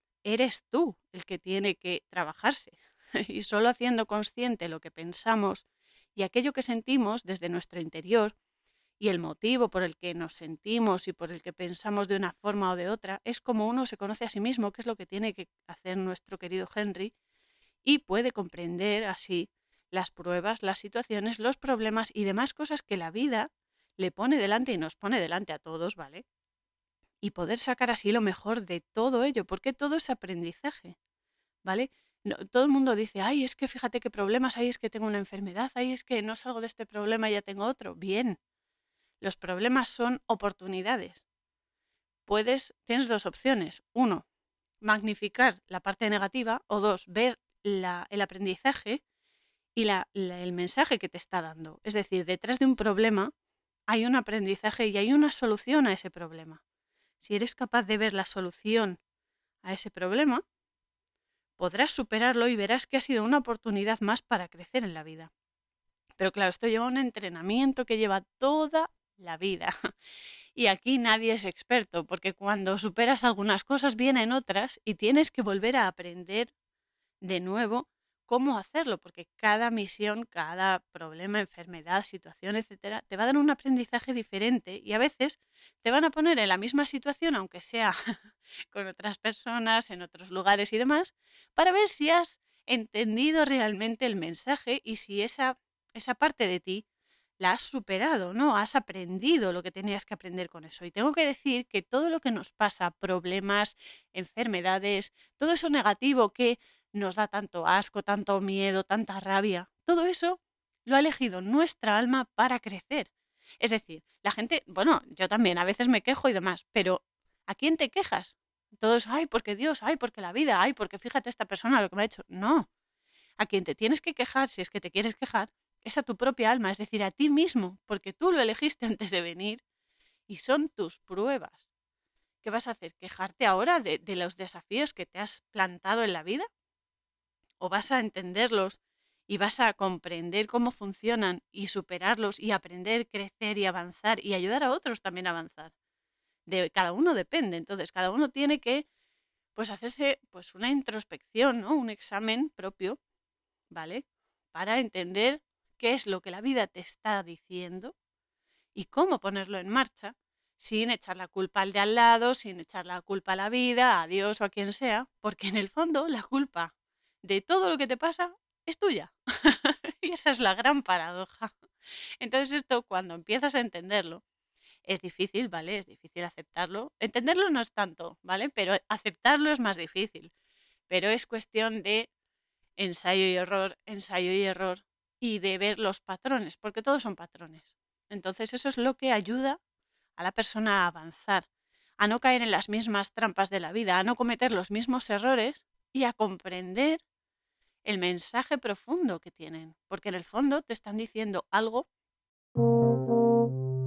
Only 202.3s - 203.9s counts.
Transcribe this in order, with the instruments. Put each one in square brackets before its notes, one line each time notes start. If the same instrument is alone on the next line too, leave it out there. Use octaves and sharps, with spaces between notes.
[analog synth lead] C3 [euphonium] A#3
[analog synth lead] C3
[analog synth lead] C3 [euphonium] A#3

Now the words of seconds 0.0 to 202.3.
eres tú el que tiene que trabajarse. y solo haciendo consciente lo que pensamos y aquello que sentimos desde nuestro interior y el motivo por el que nos sentimos y por el que pensamos de una forma o de otra, es como uno se conoce a sí mismo, que es lo que tiene que hacer nuestro querido Henry, y puede comprender así las pruebas, las situaciones, los problemas y demás cosas que la vida le pone delante y nos pone delante a todos, ¿vale? Y poder sacar así lo mejor de todo ello, porque todo es aprendizaje, ¿vale? Todo el mundo dice, ay, es que fíjate qué problemas hay, es que tengo una enfermedad, ay, es que no salgo de este problema y ya tengo otro. Bien, los problemas son oportunidades. Puedes, tienes dos opciones. Uno, magnificar la parte negativa o dos, ver el aprendizaje y el mensaje que te está dando. Es decir, detrás de un problema hay un aprendizaje y hay una solución a ese problema. Si eres capaz de ver la solución a ese problema, podrás superarlo y verás que ha sido una oportunidad más para crecer en la vida. Pero claro, esto lleva un entrenamiento que lleva toda la vida. Y aquí nadie es experto, porque cuando superas algunas cosas vienen otras y tienes que volver a aprender de nuevo cómo hacerlo, porque cada misión, cada problema, enfermedad, situación, etcétera, te va a dar un aprendizaje diferente y a veces te van a poner en la misma situación, aunque sea con otras personas, en otros lugares y demás, para ver si has entendido realmente el mensaje y si esa, esa parte de ti la has superado, ¿no? Has aprendido lo que tenías que aprender con eso. Y tengo que decir que todo lo que nos pasa, problemas, enfermedades, todo eso negativo que nos da tanto asco, tanto miedo, tanta rabia, todo eso lo ha elegido nuestra alma para crecer. Es decir, la gente, bueno, yo también a veces me quejo y demás, pero ¿a quién te quejas? Todos, ay, porque Dios, ay, porque la vida, ay, porque fíjate esta persona lo que me ha hecho. No. A quien te tienes que quejar, si es que te quieres quejar, es a tu propia alma, es decir, a ti mismo, porque tú lo elegiste antes de venir y son tus pruebas. ¿Qué vas a hacer? ¿Quejarte ahora de, los desafíos que te has plantado en la vida? ¿O vas a entenderlos y vas a comprender cómo funcionan y superarlos y aprender, crecer y avanzar y ayudar a otros también a avanzar? De cada uno depende, entonces cada uno tiene que pues hacerse pues una introspección, ¿no? Un examen propio, ¿vale? Para entender qué es lo que la vida te está diciendo y cómo ponerlo en marcha sin echar la culpa al de al lado, sin echar la culpa a la vida, a Dios o a quien sea, porque en el fondo la culpa de todo lo que te pasa es tuya. y esa es la gran paradoja. Entonces esto cuando empiezas a entenderlo, es difícil, ¿vale? Es difícil aceptarlo. Entenderlo no es tanto, ¿vale? Pero aceptarlo es más difícil. Pero es cuestión de ensayo y error, ensayo y error, y de ver los patrones, porque todos son patrones. Entonces eso es lo que ayuda a la persona a avanzar, a no caer en las mismas trampas de la vida, a no cometer los mismos errores y a comprender el mensaje profundo que tienen, porque en el fondo te están diciendo algo